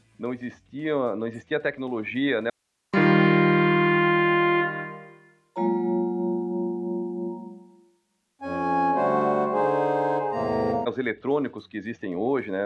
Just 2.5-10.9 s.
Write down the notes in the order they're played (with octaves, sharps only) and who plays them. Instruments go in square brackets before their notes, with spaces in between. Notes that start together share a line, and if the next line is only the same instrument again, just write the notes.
[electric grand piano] D#3 G3 [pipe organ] F4
[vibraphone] F#3 G#3 A#3 F4 C#5 A#5
[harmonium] F2 C#4 G#5
D3 G3 A3 F#4 C5
D3 D#4 G#4 C5
E2 A2 C3 A#3 A#5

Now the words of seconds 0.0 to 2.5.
não existia, não existia tecnologia, né?